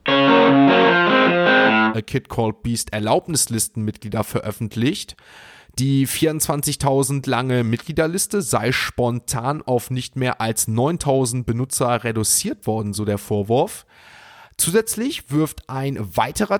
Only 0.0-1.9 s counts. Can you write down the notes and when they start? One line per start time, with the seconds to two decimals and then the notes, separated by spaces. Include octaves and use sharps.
0.08 C#3 C#5
0.28 F#3 A#3 C#4
0.47 C#3
0.67 F#3 A#3 C#4
0.87 F3
1.06 G#3 C4
1.26 F3
1.46 G#3 C4
1.66 A2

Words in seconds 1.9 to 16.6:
A Kid Called Beast Erlaubnislistenmitglieder veröffentlicht. Die 24.000 lange Mitgliederliste sei spontan auf nicht mehr als 9.000 Benutzer reduziert worden, so der Vorwurf. Zusätzlich wirft ein weiterer